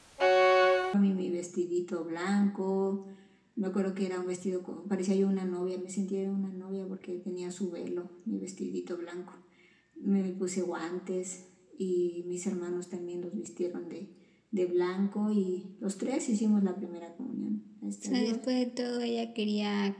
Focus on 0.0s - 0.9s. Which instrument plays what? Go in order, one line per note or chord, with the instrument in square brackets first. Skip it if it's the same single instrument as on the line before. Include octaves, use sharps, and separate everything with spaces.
[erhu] F#4 [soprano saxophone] C#5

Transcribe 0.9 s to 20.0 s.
a mí mi vestidito blanco. Me acuerdo que era un vestido, parecía yo una novia, me sentía una novia porque tenía su velo, mi vestidito blanco. Me puse guantes y mis hermanos también los vistieron de, de blanco y los tres hicimos la primera comunión. Este después de todo ella quería